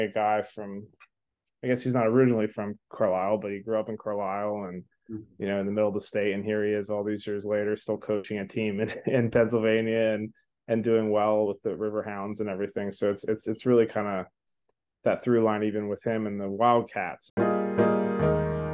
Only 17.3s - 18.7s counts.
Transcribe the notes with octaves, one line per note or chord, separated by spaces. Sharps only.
G3 A#3 F4 G#4 D#5
G3 A#3 F4 G#4 D#5
D#2 D#3 G#3 D#4 A#4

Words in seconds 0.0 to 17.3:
a guy from I guess he's not originally from Carlisle, but he grew up in Carlisle and mm-hmm. you know in the middle of the state, and here he is all these years later, still coaching a team in, in Pennsylvania and and doing well with the River Hounds and everything. So it's it's it's really kind of that through line even with him and the Wildcats